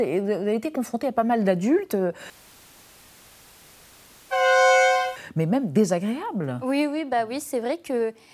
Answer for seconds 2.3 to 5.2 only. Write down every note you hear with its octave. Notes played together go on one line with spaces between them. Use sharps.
C5 F#5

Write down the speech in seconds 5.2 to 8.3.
mais même désagréables. Oui, oui, bah oui, c'est vrai que